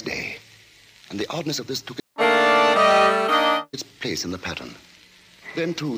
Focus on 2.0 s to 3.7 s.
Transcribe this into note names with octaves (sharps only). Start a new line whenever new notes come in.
D#3 A3 A#3 D4 D5 A5
G3 A3 G4 D#5
D#3 A#3 D4 D#5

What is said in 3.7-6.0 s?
its place in the pattern. Then, too,